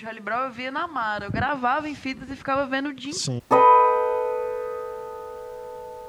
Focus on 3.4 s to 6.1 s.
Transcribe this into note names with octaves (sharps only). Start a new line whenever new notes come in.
A4 B4 D#5 G5